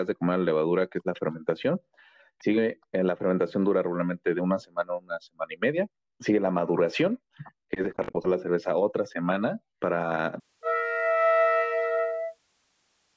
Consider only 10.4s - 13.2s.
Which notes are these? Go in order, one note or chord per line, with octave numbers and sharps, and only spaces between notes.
A#4 E5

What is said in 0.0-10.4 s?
das de comer la levadura, que es la fermentación. Sigue, en la fermentación dura regularmente de una semana a una semana y media. Sigue la maduración, que es dejar reposar la cerveza otra semana para